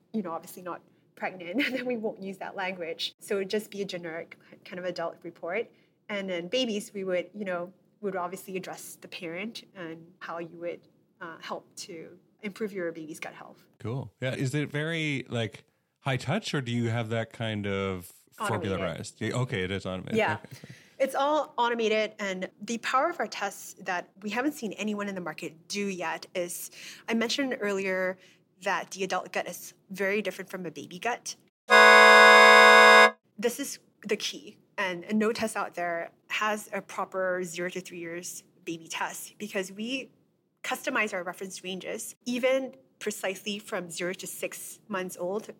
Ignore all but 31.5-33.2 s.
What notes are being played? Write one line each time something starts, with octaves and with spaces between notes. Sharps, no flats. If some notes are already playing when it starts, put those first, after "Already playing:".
A3 B4 C#5 F#5 C6 D#6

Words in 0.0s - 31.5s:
you know, obviously not pregnant, then we won't use that language. So it would just be a generic kind of adult report and then babies, we would, you know, would obviously address the parent and how you would uh, help to improve your baby's gut health. Cool. Yeah. Is it very like high touch or do you have that kind of formularized? Okay, it is automated. Yeah. Okay, it's all automated, and the power of our tests that we haven't seen anyone in the market do yet is I mentioned earlier that the adult gut is very different from a baby gut.